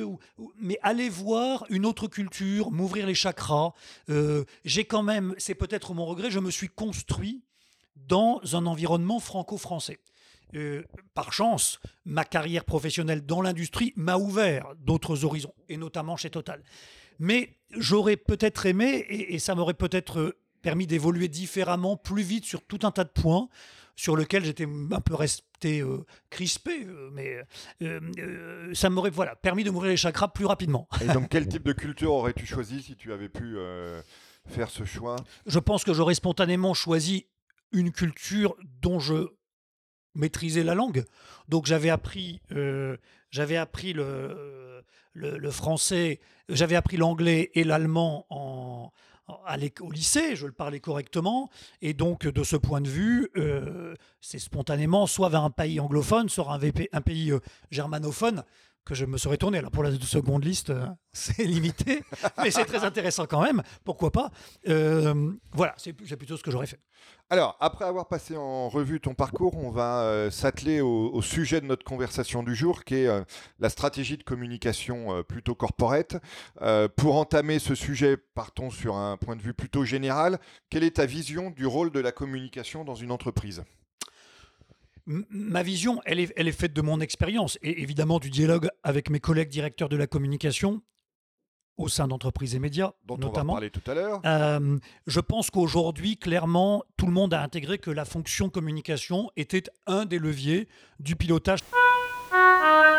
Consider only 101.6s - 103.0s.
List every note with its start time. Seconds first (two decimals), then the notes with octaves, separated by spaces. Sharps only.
101.74 B4
102.32 F#4
102.62 D#4
102.83 D#4